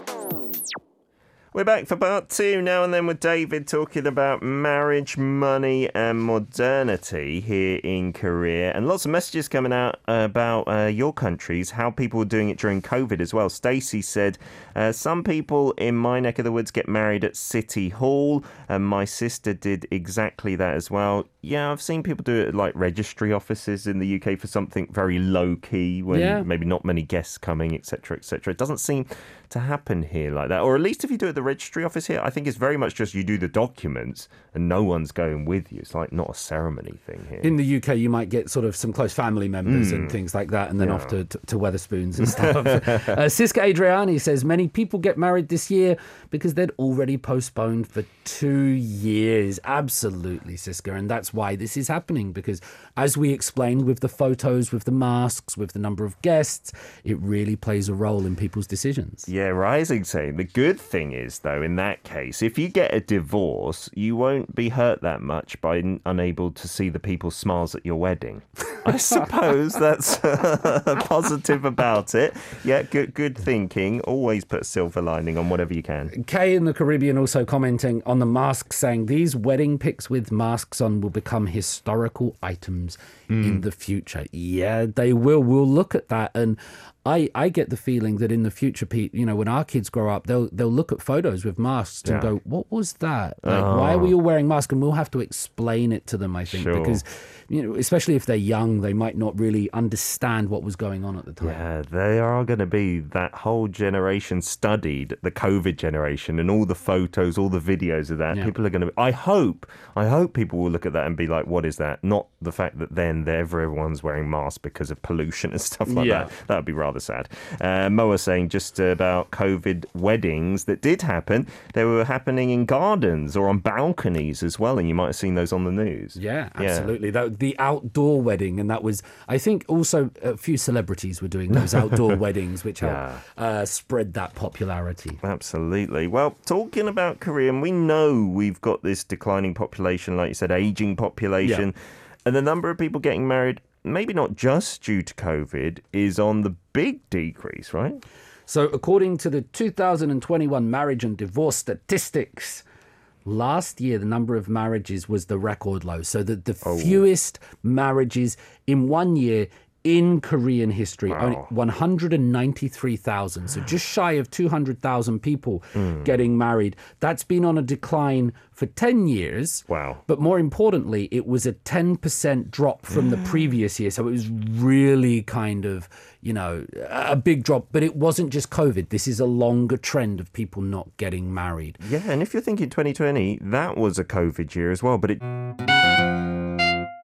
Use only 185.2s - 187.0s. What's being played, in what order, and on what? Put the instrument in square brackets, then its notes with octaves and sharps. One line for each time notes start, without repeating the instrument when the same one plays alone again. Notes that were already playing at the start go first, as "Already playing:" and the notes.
Already playing: [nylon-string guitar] B2
B2
[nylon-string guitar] C#3 [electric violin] F#5
[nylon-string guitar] F2 F3
F2 F3
[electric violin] F5